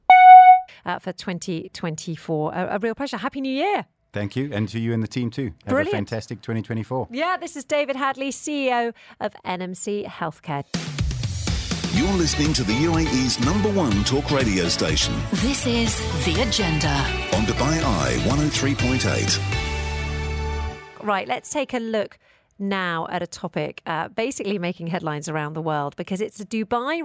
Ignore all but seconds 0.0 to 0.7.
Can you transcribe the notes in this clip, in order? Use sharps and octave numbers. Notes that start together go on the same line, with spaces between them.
F#5